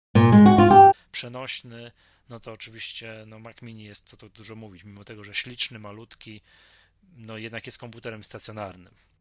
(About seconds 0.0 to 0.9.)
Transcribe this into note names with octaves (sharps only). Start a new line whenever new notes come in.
A#2
G#3
F#4
F4
G4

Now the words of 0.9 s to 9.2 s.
przenośny, no to oczywiście no Mac Mini jest, co tu dużo mówić, mimo tego, że śliczny, malutki, no jednak jest komputerem stacjonarnym.